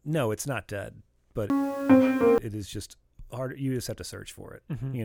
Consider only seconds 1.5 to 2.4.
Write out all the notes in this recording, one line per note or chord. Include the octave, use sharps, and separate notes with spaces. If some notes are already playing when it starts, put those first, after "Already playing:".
Already playing: C#4
C4
A#3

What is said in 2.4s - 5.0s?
it is just hard. You just have to search for it, Mm-hmm. you